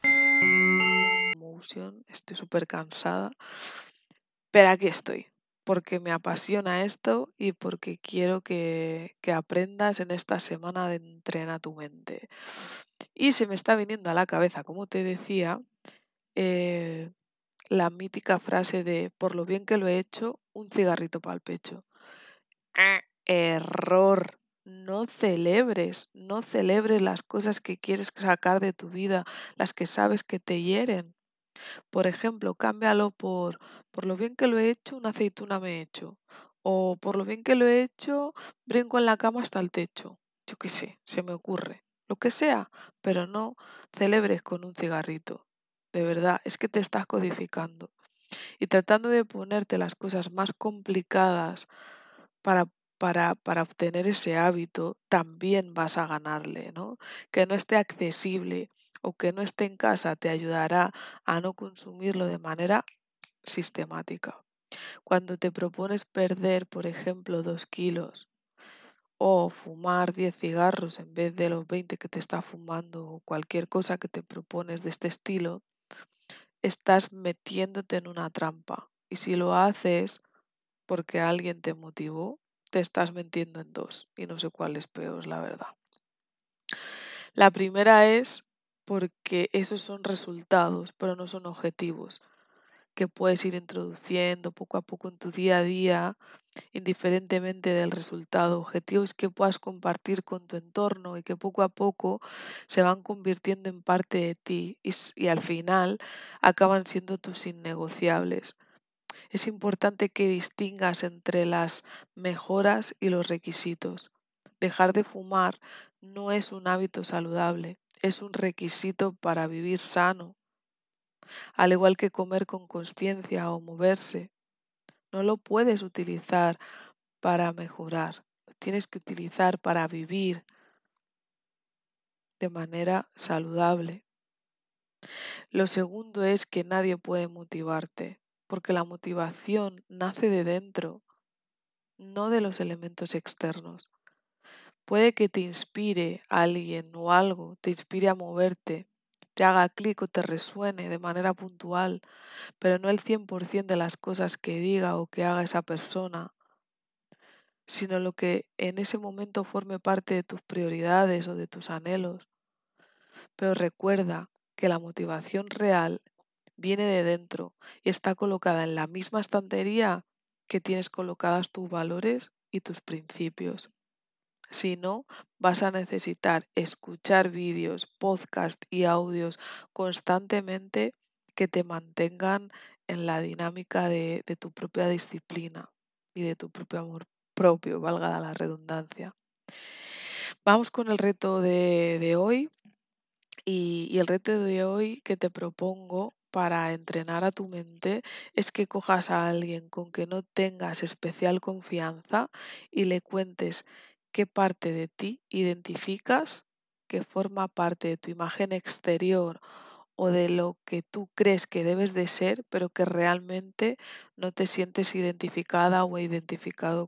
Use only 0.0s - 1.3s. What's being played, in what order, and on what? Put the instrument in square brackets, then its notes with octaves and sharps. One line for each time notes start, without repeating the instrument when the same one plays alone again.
[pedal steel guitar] C#4 [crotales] C7
[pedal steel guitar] F#3 [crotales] C#7
[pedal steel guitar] A4 [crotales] F7